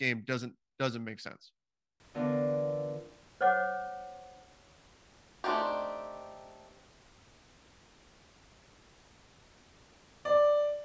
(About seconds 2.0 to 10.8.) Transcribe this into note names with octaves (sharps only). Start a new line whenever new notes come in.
D3 E3 B3 F4 A#4 D5
C5 C#5 F#5 D6
A3 C4 D4 D#4 G4
D5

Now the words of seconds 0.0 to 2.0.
game doesn't doesn't make sense